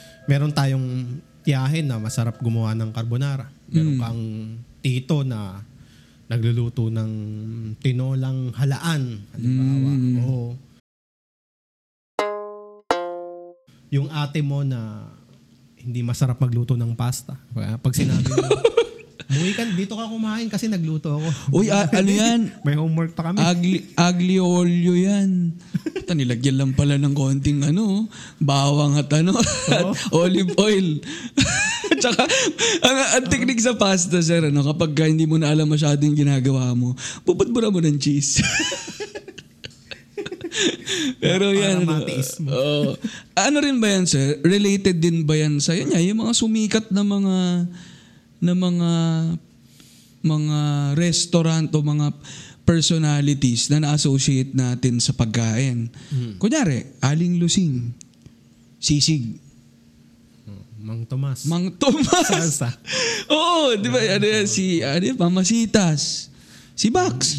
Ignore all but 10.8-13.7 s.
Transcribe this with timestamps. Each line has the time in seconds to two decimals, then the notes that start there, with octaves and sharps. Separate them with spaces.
12.19 G#3
12.91 F3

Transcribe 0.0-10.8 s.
Meron tayong tiyahin na masarap gumawa ng carbonara. Meron kang tito na nagluluto ng tinolang halaan. Halimbawa. O